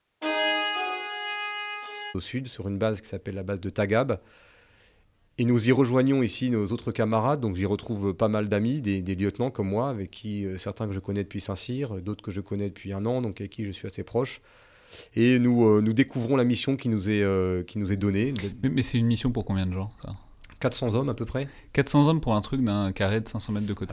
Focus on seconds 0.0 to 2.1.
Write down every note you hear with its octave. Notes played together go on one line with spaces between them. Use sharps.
D#4 G#4
F#4 G#4
G#4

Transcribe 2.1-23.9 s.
au sud sur une base qui s'appelle la base de Tagab. Et nous y rejoignons ici nos autres camarades, donc j'y retrouve pas mal d'amis, des, lieutenants comme moi, avec qui euh, certains que je connais depuis Saint-Cyr, d'autres que je connais depuis un an, donc avec qui je suis assez proche. Et nous, euh, nous découvrons la mission qui nous est, qui nous est donnée. Mais, c'est une mission pour combien de gens 400 hommes à peu près. 400 hommes pour un truc d'un carré de 500 mètres de côté.